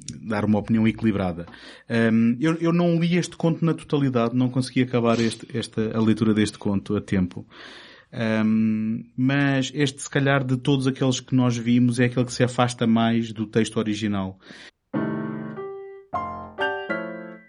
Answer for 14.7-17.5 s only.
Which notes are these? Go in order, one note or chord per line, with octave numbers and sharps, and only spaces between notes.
A2 C3 D#3 G3 A3
G4
F1 F5 C6
G4 D5 F#5 A5 G6 F7
F3 A3 E4 C#5 F6 B6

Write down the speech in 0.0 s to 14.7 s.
dar uma opinião equilibrada. Um, eu, eu, não li este conto na totalidade, não consegui acabar este, esta, a leitura deste conto a tempo. Um, mas este, se calhar, de todos aqueles que nós vimos, é aquele que se afasta mais do texto original.